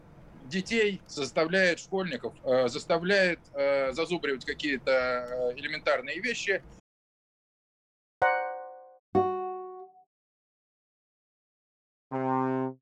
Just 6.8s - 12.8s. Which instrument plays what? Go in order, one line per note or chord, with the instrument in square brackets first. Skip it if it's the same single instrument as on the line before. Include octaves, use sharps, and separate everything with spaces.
[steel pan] C5 D5 F#5 A#5
[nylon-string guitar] F#4
[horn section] C3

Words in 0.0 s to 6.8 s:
детей заставляет, школьников, заставляет зазубривать какие-то элементарные вещи–